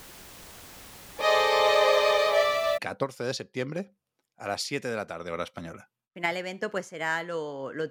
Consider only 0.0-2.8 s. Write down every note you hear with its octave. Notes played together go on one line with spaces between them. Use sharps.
G#4 A4 C5 D5 D#5
D5 E5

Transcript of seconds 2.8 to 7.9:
14 de septiembre a las 7 de la tarde, hora española. Al final, el evento pues será lo, lo,